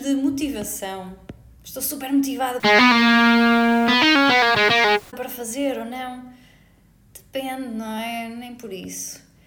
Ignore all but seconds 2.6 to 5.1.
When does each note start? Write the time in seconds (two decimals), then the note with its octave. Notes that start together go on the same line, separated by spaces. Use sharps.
2.65 G#3
2.79 B3
2.92 A#3
3.88 B3
4.02 D#4
4.16 C#4
4.30 B3
4.42 A#3
4.56 G#3
4.70 A#3
4.84 G#3